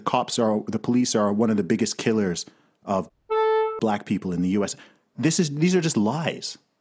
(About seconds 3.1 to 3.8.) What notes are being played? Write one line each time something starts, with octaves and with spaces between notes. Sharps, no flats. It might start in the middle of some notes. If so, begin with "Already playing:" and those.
A4